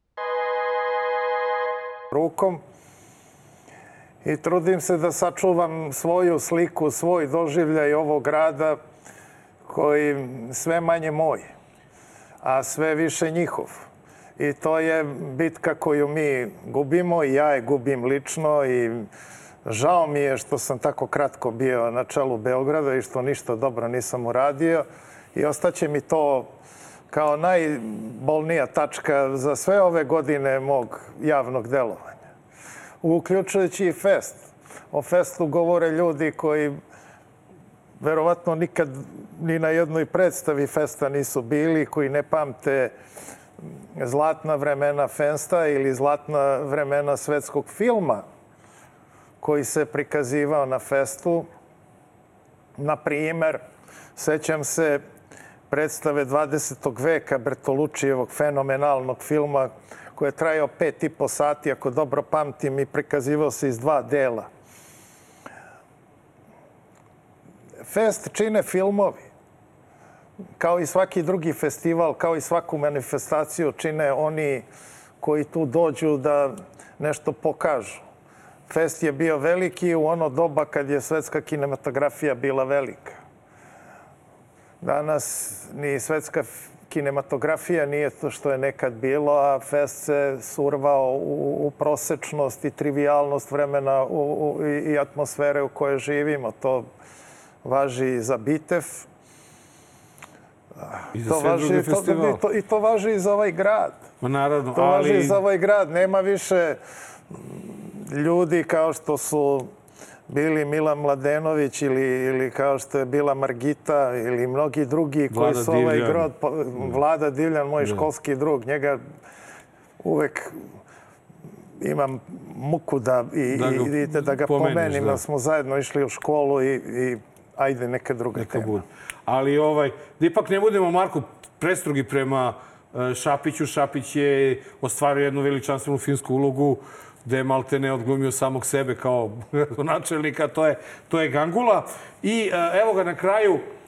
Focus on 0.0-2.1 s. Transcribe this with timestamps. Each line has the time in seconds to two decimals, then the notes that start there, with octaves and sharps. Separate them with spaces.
0.17 B4 D#5 G#5 C6